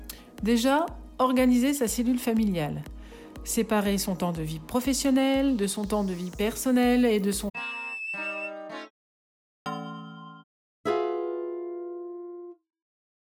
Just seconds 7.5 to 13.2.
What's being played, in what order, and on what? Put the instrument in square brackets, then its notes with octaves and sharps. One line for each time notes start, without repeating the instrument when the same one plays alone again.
[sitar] A#3 C4 [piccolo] E7
[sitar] G3 D#4
A3 C#4 F4
[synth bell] E3 A3 C#4 C6 F6 G7
[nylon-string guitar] F4 F#4 G#4 B4 E5